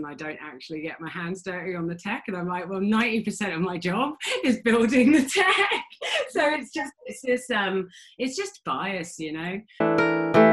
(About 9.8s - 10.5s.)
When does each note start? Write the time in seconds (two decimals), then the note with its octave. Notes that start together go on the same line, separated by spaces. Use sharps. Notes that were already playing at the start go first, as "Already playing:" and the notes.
Already playing: E3 A3 D4
9.98 A#4
10.34 E3 A3 G4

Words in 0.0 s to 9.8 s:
I don't actually get my hands dirty on the tech. And I'm like, well, 90% of my job is building the tech. so it's just, it's just, um, it's just bias, you know.